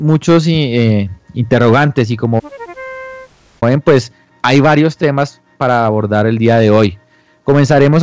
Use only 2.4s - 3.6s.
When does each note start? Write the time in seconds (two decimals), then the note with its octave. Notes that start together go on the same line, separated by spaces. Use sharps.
2.42 D4
2.50 C#5
2.59 A#4
2.67 F4
2.75 C5